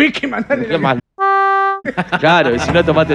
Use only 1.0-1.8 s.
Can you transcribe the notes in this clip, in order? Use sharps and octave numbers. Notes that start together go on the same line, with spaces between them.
G4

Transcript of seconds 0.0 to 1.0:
whisky, mandale.